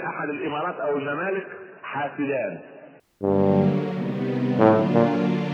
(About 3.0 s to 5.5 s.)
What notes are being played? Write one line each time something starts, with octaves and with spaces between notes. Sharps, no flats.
G2 D3 F#3 A#3
C3 D#3 G3 B3
A2 D3 F#3 A#3 D4 F4
A#2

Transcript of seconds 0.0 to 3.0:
أحد الإمارات أو الممالك حاسدان.